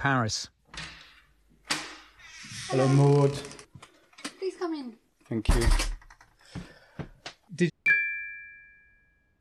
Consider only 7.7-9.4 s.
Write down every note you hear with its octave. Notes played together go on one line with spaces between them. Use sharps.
G#6 A6 D7